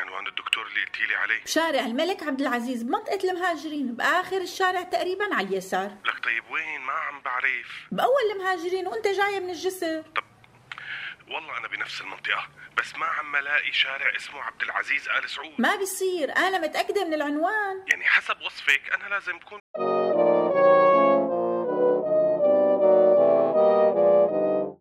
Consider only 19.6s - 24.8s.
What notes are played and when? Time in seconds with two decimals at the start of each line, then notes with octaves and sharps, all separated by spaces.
19.75 C#3 F#3 A#3 D#5
20.12 A2 F3 A#3 D#4 D5
20.50 C3 D#3 F#3 C#5
20.88 G#2 F3 A3 C#4
21.26 A#2 F3 A#3 C5
21.64 D#3 F#3 A3 D4 B4
22.02 F#2 D3 F3 A3 D#5
22.40 B2 G3 C4 D#4 D5
22.78 A2 F#3 A#3 D#4 D5
23.15 E2 C3 E3 A3
23.53 B2 G3 A#3 D#5
23.91 A#2 F3 G#3 B3 D5
24.28 F2 D3 G3 B3 D#4 D#5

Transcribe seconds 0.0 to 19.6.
عنوان الدكتور اللي قلتي لي عليه. بشارع الملك عبد العزيز بمنطقة المهاجرين بآخر الشارع تقريبا على اليسار. لك طيب وين؟ ما عم بعرف. بأول المهاجرين وأنت جاي من الجسر. والله أنا بنفس المنطقة بس ما عم الاقي شارع اسمه عبد العزيز آل سعود. ما بيصير أنا متأكدة من العنوان. يعني حسب وصفك أنا لازم أكون